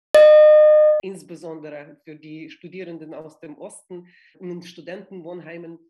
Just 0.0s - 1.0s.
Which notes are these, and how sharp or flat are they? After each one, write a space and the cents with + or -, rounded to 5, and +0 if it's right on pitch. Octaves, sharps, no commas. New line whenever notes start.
D#5 -35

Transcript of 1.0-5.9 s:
insbesondere für die Studierenden aus dem Osten in Studentenwohnheimen